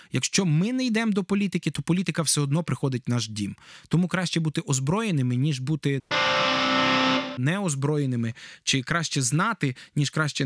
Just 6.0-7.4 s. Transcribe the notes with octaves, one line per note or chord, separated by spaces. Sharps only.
C4 D4